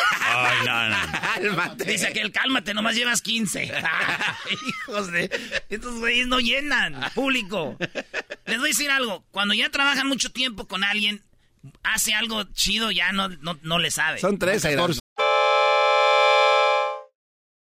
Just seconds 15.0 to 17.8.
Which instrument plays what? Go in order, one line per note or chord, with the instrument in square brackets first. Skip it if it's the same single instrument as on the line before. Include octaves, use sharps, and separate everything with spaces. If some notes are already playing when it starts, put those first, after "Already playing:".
[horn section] A4 C5 D5 E5 G#5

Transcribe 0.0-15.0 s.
Ay, no, no. Cálmate. Dice aquel, cálmate, nomás llevas 15. Hijos de... Estos güeyes no llenan público. Les voy a decir algo. Cuando ya trabajan mucho tiempo con alguien, hace algo chido, ya no, no, no le sabe. Son 13, 14.